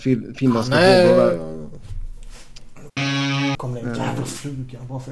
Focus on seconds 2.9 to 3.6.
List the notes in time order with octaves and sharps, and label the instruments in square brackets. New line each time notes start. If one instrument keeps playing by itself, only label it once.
[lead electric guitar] C#3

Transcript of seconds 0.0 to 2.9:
fin- finländska där. Nu